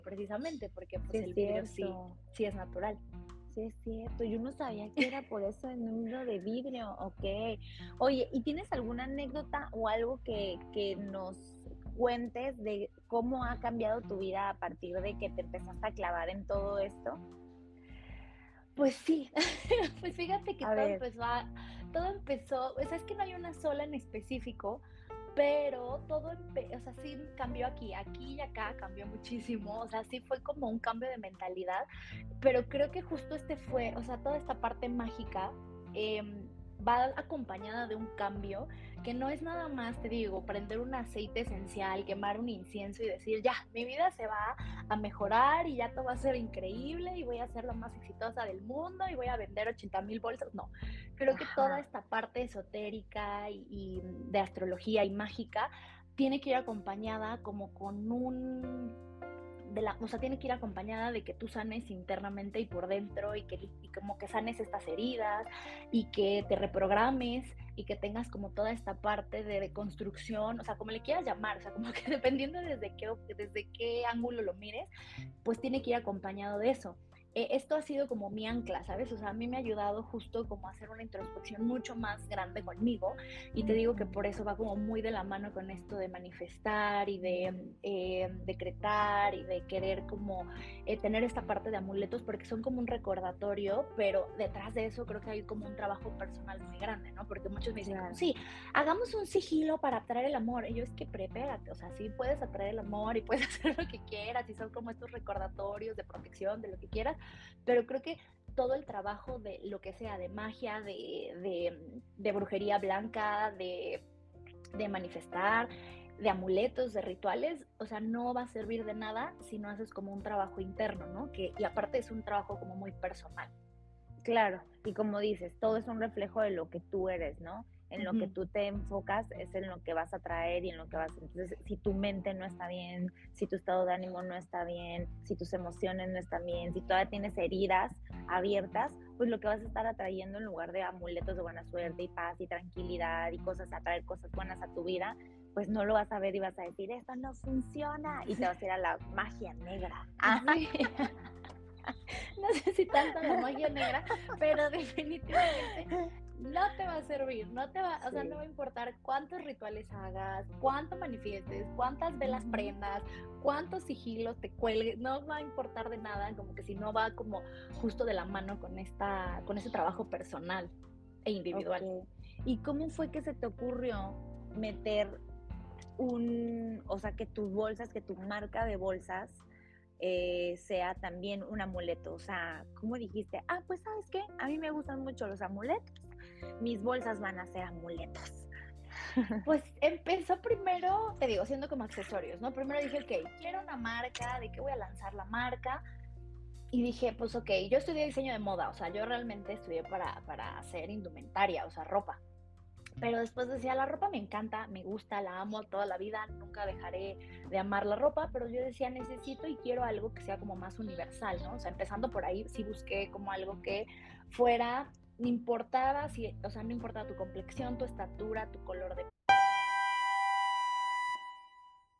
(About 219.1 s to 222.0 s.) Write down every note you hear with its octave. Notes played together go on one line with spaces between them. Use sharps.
G5 B5